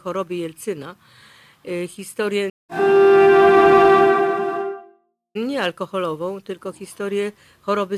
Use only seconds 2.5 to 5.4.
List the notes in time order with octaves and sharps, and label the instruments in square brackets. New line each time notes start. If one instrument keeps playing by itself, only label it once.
[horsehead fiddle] F4 G4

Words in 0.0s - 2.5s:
choroby Jelcyna, historię